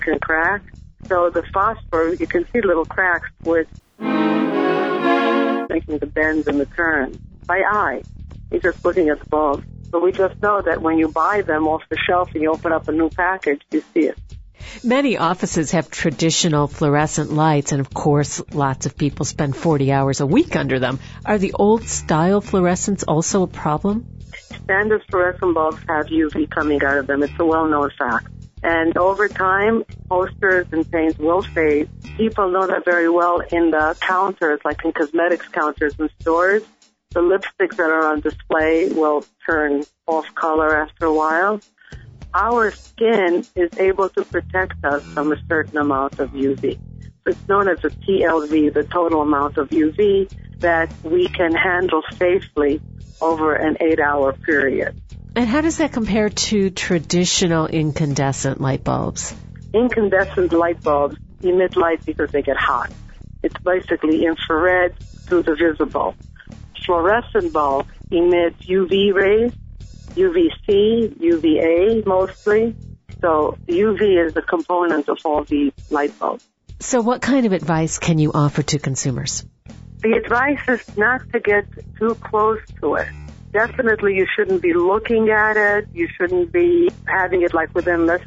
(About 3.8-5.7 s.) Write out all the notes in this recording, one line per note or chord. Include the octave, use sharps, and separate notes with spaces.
E3 A3 C4 D#4
E3 G#3 C#4 F#4
A#3 C#4 F4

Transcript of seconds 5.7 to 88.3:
making the bends and the turns by eye. You're just looking at the bulbs. But we just know that when you buy them off the shelf and you open up a new package, you see it. Many offices have traditional fluorescent lights, and of course, lots of people spend 40 hours a week under them. Are the old style fluorescents also a problem? Standard fluorescent bulbs have UV coming out of them. It's a well-known fact. And over time, posters and paints will fade. People know that very well in the counters, like in cosmetics counters in stores. The lipsticks that are on display will turn off color after a while. Our skin is able to protect us from a certain amount of UV. So it's known as a TLV, the total amount of UV that we can handle safely over an eight hour period. And how does that compare to traditional incandescent light bulbs? Incandescent light bulbs emit light because they get hot. It's basically infrared through the visible. Fluorescent bulbs emit UV rays, UVC, UVA mostly. So UV is the component of all these light bulbs. So what kind of advice can you offer to consumers? The advice is not to get too close to it definitely you shouldn't be looking at it. You shouldn't be having it like within less